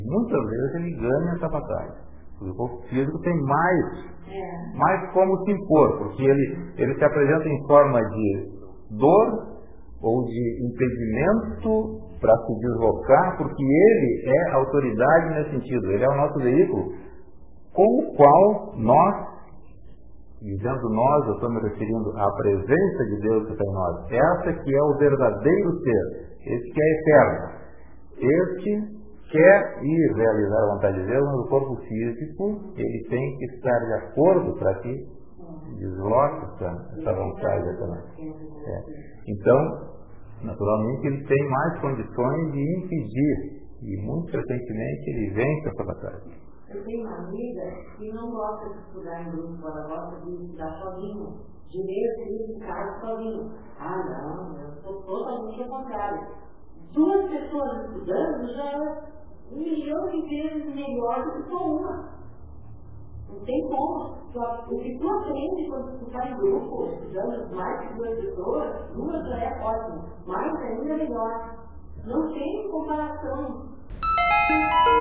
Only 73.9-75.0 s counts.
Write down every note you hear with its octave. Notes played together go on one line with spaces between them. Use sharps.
E6
F5
G#5
D#4
B5
A#4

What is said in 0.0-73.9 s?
muitas vezes ele ganha essa batalha. O corpo físico tem mais, mais como se impor, porque ele, ele se apresenta em forma de dor ou de impedimento para se deslocar, porque ele é autoridade nesse sentido, ele é o nosso veículo com o qual nós dizendo nós, eu estou me referindo à presença de Deus que está em nós. Essa que é o verdadeiro ser, esse que é eterno. Este quer ir realizar a vontade de Deus, mas o corpo físico, ele tem que estar de acordo para que desloca essa, essa vontade também. É. Então, naturalmente, ele tem mais condições de impedir. E muito frequentemente ele vence essa batalha. Eu tenho uma amiga que não gosta de estudar em grupo, ela gosta de estudar sozinha, de ler o livro em casa sozinho. Ah, não, eu sou totalmente ao contrário. Duas pessoas estudando já um milhão de vezes melhor do que só uma. Não tem como. O que tu aprende quando tu está em grupo, estudando mais que duas pessoas, duas já é ótimo. Mais ainda é melhor. Não tem comparação.